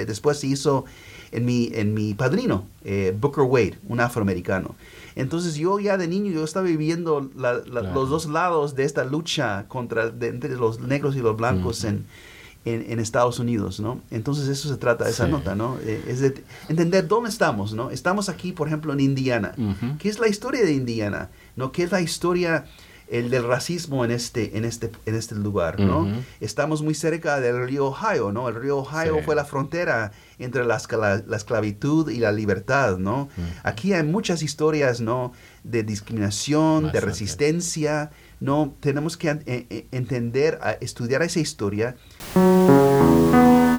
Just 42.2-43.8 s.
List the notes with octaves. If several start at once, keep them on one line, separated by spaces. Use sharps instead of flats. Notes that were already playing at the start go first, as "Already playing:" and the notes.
F#3
C#3
E2
B3